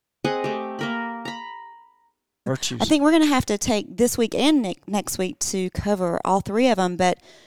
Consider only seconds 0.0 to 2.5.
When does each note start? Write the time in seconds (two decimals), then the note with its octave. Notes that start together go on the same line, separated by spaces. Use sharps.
0.24 C4 G#4 D#5 F#5
0.44 A3 G4
0.79 A#3 A#4 B5
1.25 A#5 B5